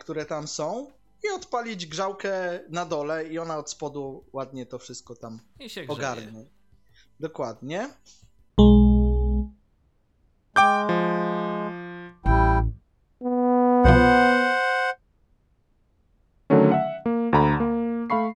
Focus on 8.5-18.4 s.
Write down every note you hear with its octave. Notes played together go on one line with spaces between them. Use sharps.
B1 G#3
G#3 G5 D6 G6
F3
A1 G3 E4 G5
B3
C2 B2 F3 C5 F#5
D3 D#3 F#3 A3 C#4
E5 F#5
A#3
D2 D3 A#5 B5
A#3
A3 F5 B5 C#6 C7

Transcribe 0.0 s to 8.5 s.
które tam są i odpalić grzałkę na dole i ona od spodu ładnie to wszystko tam ogarnie. Dokładnie.